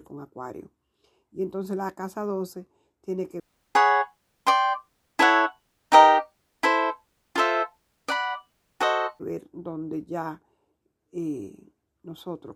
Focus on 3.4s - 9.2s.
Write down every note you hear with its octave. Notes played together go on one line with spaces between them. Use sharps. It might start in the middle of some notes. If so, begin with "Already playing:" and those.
G#4 C#5 F#5 B5
D5 G5 C6
E4 A4 C#5 F#5
D#4 G4 A#4 D#5
E4 A4 C5
F4 A4 C5 E5
D5 F#5 B5
F#4 A4 C5 D#5